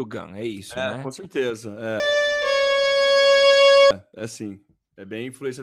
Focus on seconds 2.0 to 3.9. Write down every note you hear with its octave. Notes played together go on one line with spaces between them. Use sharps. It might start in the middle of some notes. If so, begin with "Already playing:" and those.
Already playing: D5
C#5